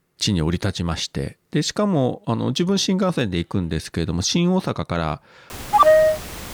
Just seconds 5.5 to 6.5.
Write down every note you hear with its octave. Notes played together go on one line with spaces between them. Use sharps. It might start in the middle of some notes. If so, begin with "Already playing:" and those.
G#5
D6
D#5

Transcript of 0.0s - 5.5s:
地に降り立ちまして、で、しかも、あの、自分新幹線で行くんですけれども、新大阪から